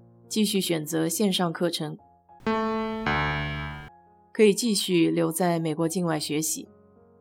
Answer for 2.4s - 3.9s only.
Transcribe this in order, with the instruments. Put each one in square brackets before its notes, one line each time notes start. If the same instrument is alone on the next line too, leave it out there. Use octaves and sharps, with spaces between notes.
[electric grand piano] A3
D2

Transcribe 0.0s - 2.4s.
继续选择线上课程，